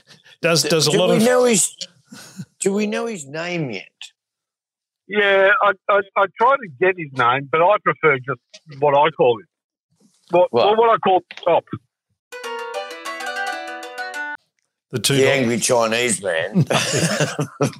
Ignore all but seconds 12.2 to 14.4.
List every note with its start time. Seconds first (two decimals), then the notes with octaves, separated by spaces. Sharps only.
12.32 B4
12.44 B3 A#4 C#5
12.59 B3
12.74 G4 B4 D5
12.91 E4
13.05 B3 C#5 E5
13.20 B3 G5
13.26 D5 F#5
13.36 G4
13.47 D5 F#5
13.52 E4
13.68 B3
13.83 B3
13.98 F#4
14.14 D4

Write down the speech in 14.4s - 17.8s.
the two. The angry Chinese man.